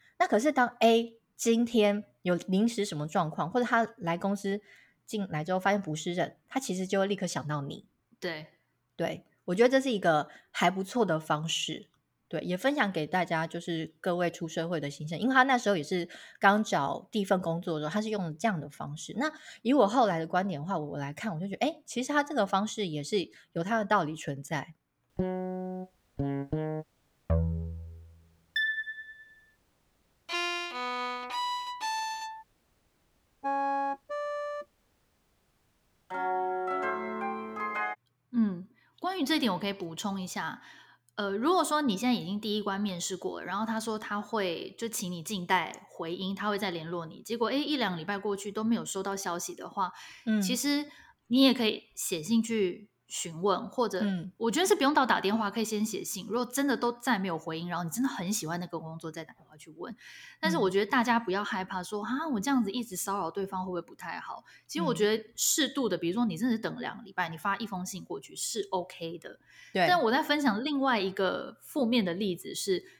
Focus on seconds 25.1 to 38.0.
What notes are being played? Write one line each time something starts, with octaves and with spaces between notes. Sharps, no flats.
F#3
C#3
D#3
E2
A6
F4
B3
B5
A5
C#4 G#5
D5
F#3 C#4
C#4 E5
A2 C5 E5
G5
G#4 C6
D#5 F#5 G#5 C6